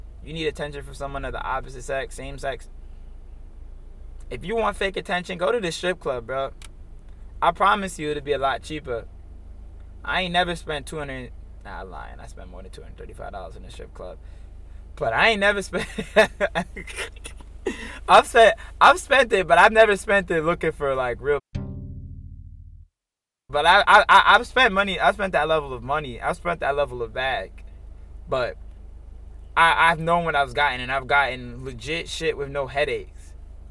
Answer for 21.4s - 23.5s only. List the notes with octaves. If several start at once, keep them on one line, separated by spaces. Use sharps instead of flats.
D#1 F#2 C3 G3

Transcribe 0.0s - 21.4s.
you need attention from someone of the opposite sex, same sex. If you want fake attention, go to the strip club, bro. I promise you it'll be a lot cheaper. I ain't never spent 200 Nah, I'm lying. I spent more than $235 in the strip club. But I ain't never spent I've spent I've spent it, but I've never spent it looking for like real.